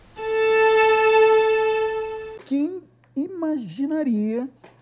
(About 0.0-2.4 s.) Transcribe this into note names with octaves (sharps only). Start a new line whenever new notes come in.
A4 A5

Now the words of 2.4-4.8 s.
Quem imaginaria